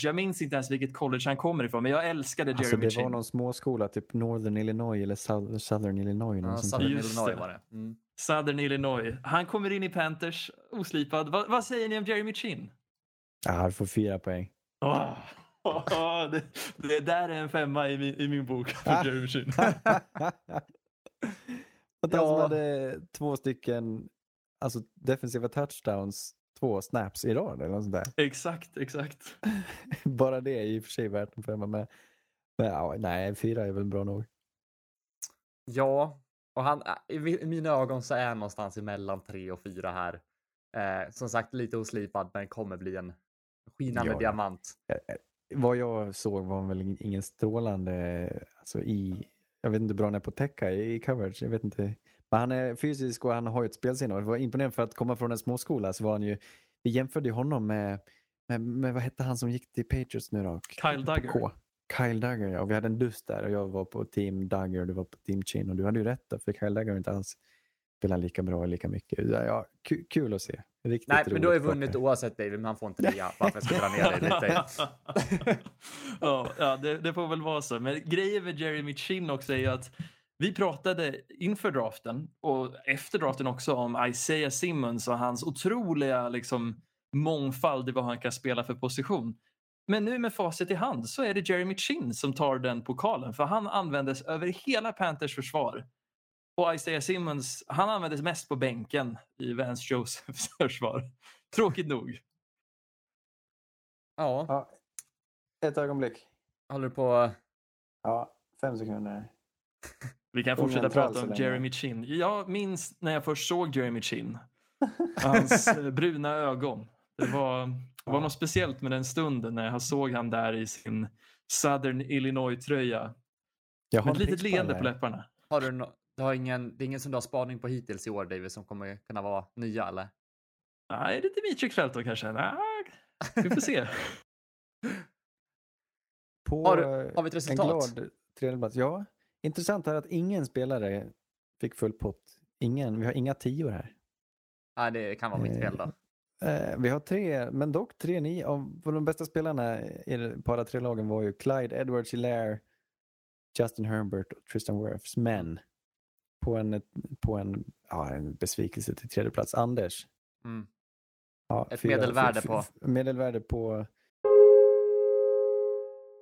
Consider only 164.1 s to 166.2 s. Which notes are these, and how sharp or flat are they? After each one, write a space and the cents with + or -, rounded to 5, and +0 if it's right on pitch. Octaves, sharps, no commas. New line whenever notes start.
G#4 +0 C5 +25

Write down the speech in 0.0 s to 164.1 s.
Jag minns inte ens vilket college han kommer ifrån, men jag älskade Jeremy Alltså det Chin. var någon småskola, typ Northern Illinois eller South- Southern Illinois. Ja, sånt Southern Illinois var det. Mm. Southern Illinois. Han kommer in i Panthers, oslipad. Va, vad säger ni om Jeremy Chin? Ja, han får fyra poäng. Åh, det, det där är en femma i min, i min bok för Ah. Jeremy Chin. Och han som Ja. hade två stycken alltså defensiva touchdowns, två snaps i rad eller något sånt där. exakt, exakt. Bara det är i och för sig värt en femma. Men, men ja, nej, fyra är väl bra nog. Ja, och han, i mi- i mina ögon så är han någonstans emellan tre och fyra här. Eh, som sagt, lite oslipad, men kommer bli en skinande Ja. diamant. Vad jag såg var väl ingen strålande, alltså i, jag vet inte hur bra han är på att täcka i coverage, jag vet inte. Men han är fysisk och han har ju ett spelsinne och det var imponerande för att komma från en småskola så var han ju, vi jämförde ju honom med, med, med vad hette han som gick till Patriots nu då? Kyle Duggar. K. Kyle Duggar ja, och vi hade en dust där och jag var på team Duggar och du var på team Chin och du hade ju rätt då, för Kyle Duggar inte alls spelat lika bra och lika mycket. Ja, ku- kul att se. Riktigt Nej, men du har ju vunnit oavsett David, men han får inte rea. Varför ska jag dra ner dig lite? ja, ja det, det får väl vara så. Men grejen med Jeremy Chin också är ju att vi pratade inför draften och efter draften också om Isaiah Simmons och hans otroliga liksom, mångfald i vad han kan spela för position. Men nu med facit i hand så är det Jeremy Chin som tar den pokalen för han användes över hela Panthers försvar. Och Isaiah Simmons, han användes mest på bänken i Vance Josephs försvar. Tråkigt nog. Ja, Ja, ett ögonblick. håller du på... Ja, fem sekunder. Vi kan fortsätta prata om. Jeremy Chin. Jag minns när jag först såg Jeremy Chin. Hans eh, bruna ögon. Det var, det var något speciellt med den stunden när jag såg han där i sin Southern Illinois-tröja. Jag har Med ett en litet leende på läpparna. Har du, no... du har ingen, det är ingen som du har spaning på hittills i år, David, som kommer kunna vara nya, eller? Nej, är det Dimitri Kvält då kanske? Nej, vi får se. På Har du- eh, har vi ett en resultat? glad tredjeplats. Ja, intressant är att ingen spelare fick full pott. Ingen, vi har inga tior här. Nej, det kan vara mitt fel då. Eh, vi har tre, men dock tre nio. Av de bästa spelarna i alla tre lagen var ju Clyde Edwards Hilaire, Justin Herbert och Tristan Wirfs. Men på en, på en, ja, en besvikelse till tredje plats. Anders. Mm. Ja, Ett medelvärde på? Medelvärde på,